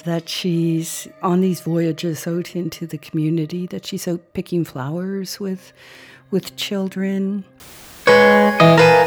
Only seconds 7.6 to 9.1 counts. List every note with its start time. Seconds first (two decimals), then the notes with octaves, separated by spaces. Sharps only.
8.07 G#3 B4 C#5
8.60 E3 D#5
8.78 A#4 B4 F5 G#5 A5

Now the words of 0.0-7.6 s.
that she's on these voyages out into the community, that she's out picking flowers with with children.